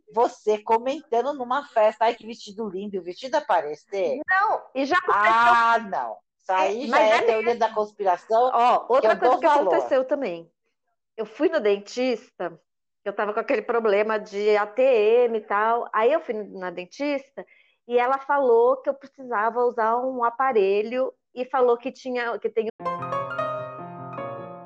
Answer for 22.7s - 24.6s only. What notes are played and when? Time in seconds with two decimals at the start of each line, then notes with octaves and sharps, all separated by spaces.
22.80 F3
22.85 C5 C6
22.99 C3 D#6
23.12 C#5 C#6
23.19 C3
23.30 F6
23.38 C3 D#5 D#6
23.58 C3
23.78 F3
23.98 C3
24.13 D#6
24.18 A#2 C#5 C#6
24.37 F3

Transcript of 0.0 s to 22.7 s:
você comentando numa festa, ai que vestido lindo, o vestido aparecer. Não, e já aconteceu. Ah, não. Isso aí é, já é, é teoria da conspiração. Ó, outra que coisa que valor. aconteceu também. Eu fui no dentista, eu tava com aquele problema de ATM e tal. Aí eu fui na dentista e ela falou que eu precisava usar um aparelho e falou que tinha que tem